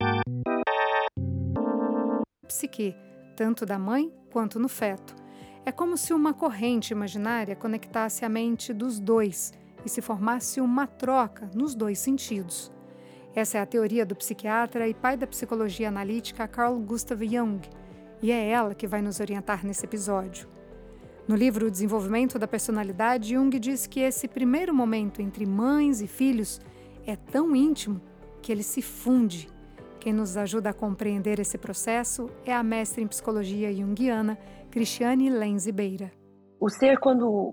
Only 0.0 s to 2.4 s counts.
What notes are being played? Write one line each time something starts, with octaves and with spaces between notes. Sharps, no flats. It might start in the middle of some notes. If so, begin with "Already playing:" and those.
G#2 A#3 F#4 G5 A5 D6
B2
B3 E4 G4 D#5
A4 C#5 D#5 G5 A5 A#5
F#2 C3
A3 A#3 C4 D4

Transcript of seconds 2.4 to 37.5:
psique, tanto da mãe quanto no feto. É como se uma corrente imaginária conectasse a mente dos dois e se formasse uma troca nos dois sentidos. Essa é a teoria do psiquiatra e pai da psicologia analítica Carl Gustav Jung, e é ela que vai nos orientar nesse episódio. No livro O Desenvolvimento da Personalidade, Jung diz que esse primeiro momento entre mães e filhos é tão íntimo que ele se funde. Quem nos ajuda a compreender esse processo é a mestre em psicologia junguiana, Cristiane Lenz Beira. O ser, quando,